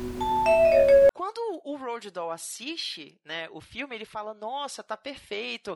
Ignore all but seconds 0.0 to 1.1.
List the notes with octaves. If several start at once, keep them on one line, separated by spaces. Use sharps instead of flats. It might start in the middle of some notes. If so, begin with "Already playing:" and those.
Already playing: B3 F#4
A5
E5
D#5
C#5
C#5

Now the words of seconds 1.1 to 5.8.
Quando o Road Doll assiste, né, o filme, ele fala: "Nossa, tá perfeito".